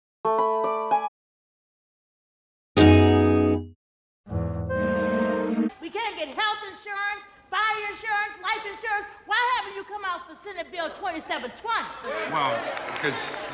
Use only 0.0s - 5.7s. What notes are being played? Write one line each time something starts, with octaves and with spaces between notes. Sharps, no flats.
A3
B5
D5
G#5
F#2 B3 D#4 G4 G#4
E2 G#2
G3 A3 A#3 D#4 C5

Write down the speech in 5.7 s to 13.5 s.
We can't get health insurance, fire insurance, life insurance. Why haven't you come out for Senate Bill 2720? Well, because